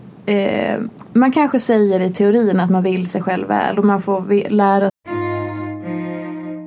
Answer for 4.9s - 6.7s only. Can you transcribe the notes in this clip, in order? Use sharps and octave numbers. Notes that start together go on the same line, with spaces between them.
G#2 D#4 F4
F3 D#4